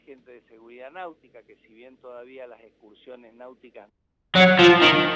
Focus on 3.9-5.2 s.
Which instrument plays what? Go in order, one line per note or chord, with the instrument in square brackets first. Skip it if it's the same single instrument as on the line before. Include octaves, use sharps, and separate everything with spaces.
[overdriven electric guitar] F#3
F3
D#3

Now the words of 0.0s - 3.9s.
gente de seguridad náutica, que si bien todavía las excursiones náuticas